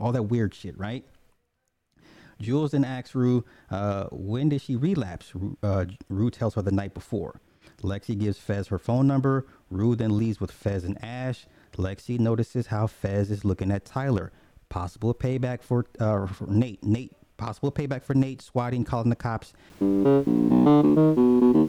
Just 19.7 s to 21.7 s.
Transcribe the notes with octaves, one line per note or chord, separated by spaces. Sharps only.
G2
C#3
A#1
B1
D3
D2
D#3
B2
B2
D#2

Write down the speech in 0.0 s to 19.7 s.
All that weird shit, right? Jules then asks Rue, uh, when did she relapse? Uh, Rue tells her the night before. Lexi gives Fez her phone number. Rue then leaves with Fez and Ash. Lexi notices how Fez is looking at Tyler. Possible payback for, uh, for Nate. Nate possible payback for Nate swatting, calling the cops